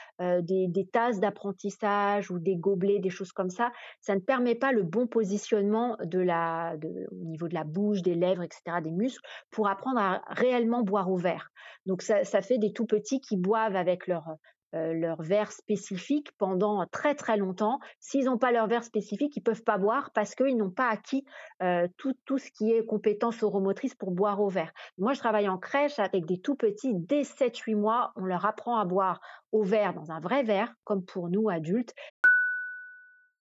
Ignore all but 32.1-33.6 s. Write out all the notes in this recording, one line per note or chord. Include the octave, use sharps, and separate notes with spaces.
F#6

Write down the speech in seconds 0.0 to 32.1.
euh, des, tasses d'apprentissage ou des gobelets, des choses comme ça, ça ne permet pas le bon positionnement de la, de, au niveau de la bouche, des lèvres, etc., des muscles, pour apprendre à réellement boire au verre. Donc ça fait des tout petits qui boivent avec leur, euh, leur verre spécifique pendant très très longtemps. S'ils n'ont pas leur verre spécifique, ils peuvent pas boire parce qu'ils n'ont pas acquis euh, tout, tout ce qui est compétences oromotrices pour boire au verre. Moi, je travaille en crèche avec des tout petits. Dès 7-8 mois, on leur apprend à boire au verre dans un vrai verre, comme pour nous adultes,